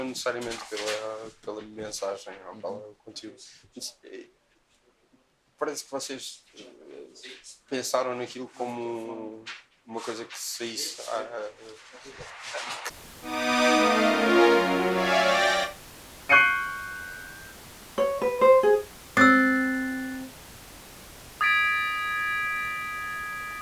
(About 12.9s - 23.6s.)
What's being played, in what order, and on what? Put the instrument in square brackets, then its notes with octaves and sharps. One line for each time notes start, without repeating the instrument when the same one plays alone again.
[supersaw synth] B3 D#4 D6 D#6
A3 D#5 F5
C#4 F4 A#4
F#3
C#5 D5 E5 F5 G#5
D5 G5 A#6
[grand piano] C#6 F#6 G6 C7 C#7 D#7
[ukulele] C#5
B4
C5
G#4
[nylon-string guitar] C4 [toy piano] D#6 E6 [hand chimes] F#6 A6 C7
[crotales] D#6 G#6 A6 B6 D7